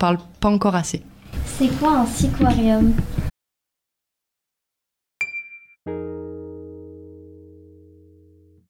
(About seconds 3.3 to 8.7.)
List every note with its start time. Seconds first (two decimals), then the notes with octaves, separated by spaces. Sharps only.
5.21 D7
5.86 F2 D#4 G#4 A#4